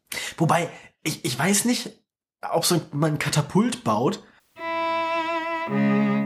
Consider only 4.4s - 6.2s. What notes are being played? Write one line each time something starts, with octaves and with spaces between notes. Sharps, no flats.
E4
C#3 G#3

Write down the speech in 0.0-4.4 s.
Wobei, ich, ich weiß nicht, auch so ein Katapult baut,